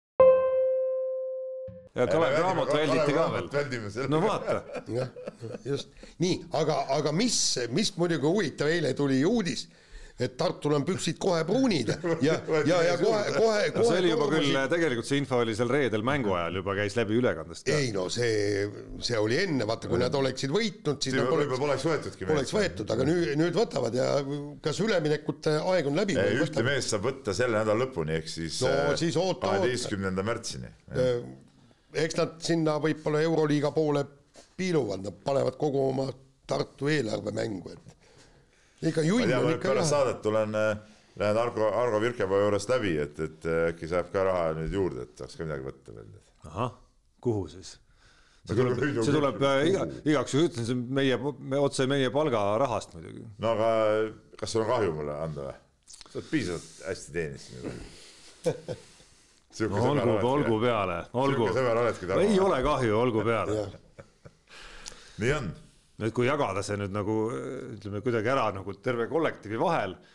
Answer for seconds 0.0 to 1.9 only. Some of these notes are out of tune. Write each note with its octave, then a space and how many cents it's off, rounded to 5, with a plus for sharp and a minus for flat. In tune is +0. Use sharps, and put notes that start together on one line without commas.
C5 -5